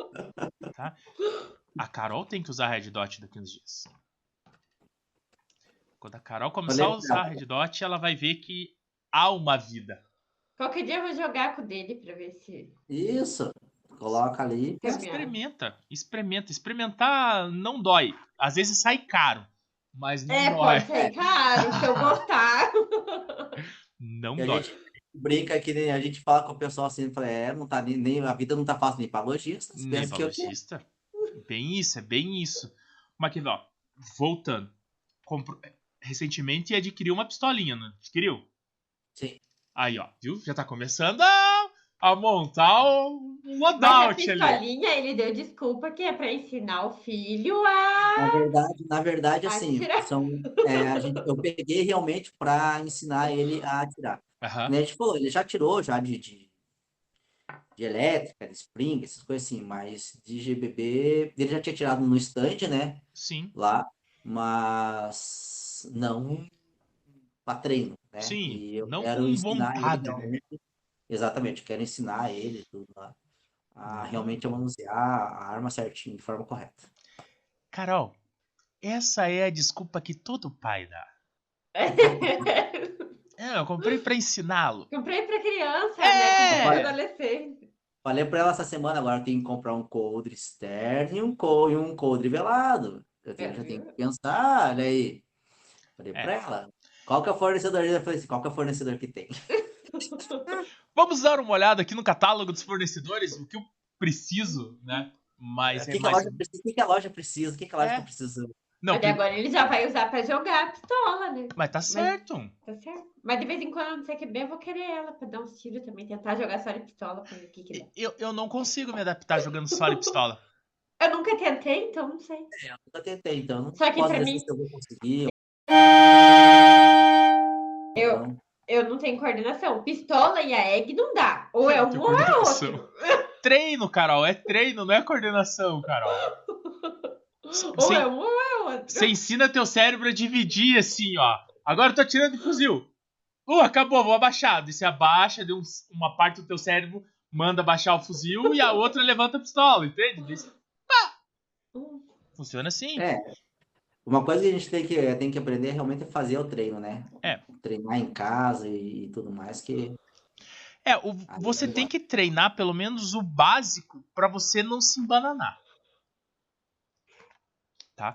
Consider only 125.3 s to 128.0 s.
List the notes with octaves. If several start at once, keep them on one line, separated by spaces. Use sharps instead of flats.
D#4 G5